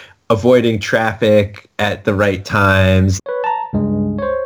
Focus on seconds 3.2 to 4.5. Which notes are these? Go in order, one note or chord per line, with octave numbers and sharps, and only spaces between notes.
B4 C#5
A5 A#5
C#2 G2 G#3
C5 C#5